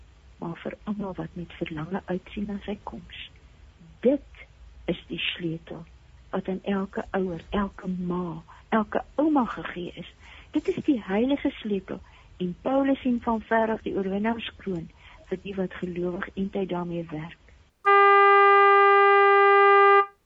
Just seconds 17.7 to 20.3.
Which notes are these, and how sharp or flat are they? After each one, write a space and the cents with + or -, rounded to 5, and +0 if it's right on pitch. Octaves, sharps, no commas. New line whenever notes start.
G4 +35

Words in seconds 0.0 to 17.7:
maar vir almal wat met verlange uitsien na sy koms. Dit is die sleutel wat aan elke ouer elke ma elke ouma gegee is. Dit is die heilige sleutel en Paulus sien van ver af die oorwinnaarskroon vir die wat gelowig en tyd daarmee werk.